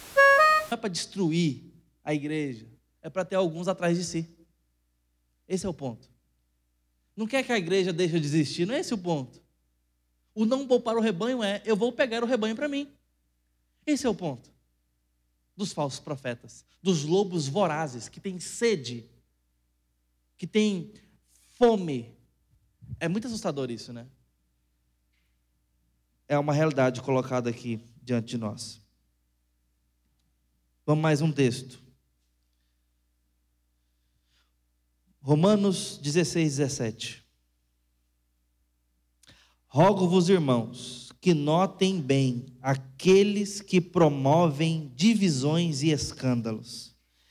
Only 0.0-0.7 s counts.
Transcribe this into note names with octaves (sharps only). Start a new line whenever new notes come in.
C#5
D#5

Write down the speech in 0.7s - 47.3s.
é para destruir a igreja, é para ter alguns atrás de si. Esse é o ponto. Não quer que a igreja deixe de existir, não é esse o ponto. O não poupar o rebanho é: eu vou pegar o rebanho para mim. Esse é o ponto dos falsos profetas, dos lobos vorazes que têm sede, que têm fome. É muito assustador isso, né? É uma realidade colocada aqui diante de nós. Vamos mais um texto. Romanos 16, 17. Rogo-vos, irmãos, que notem bem aqueles que promovem divisões e escândalos,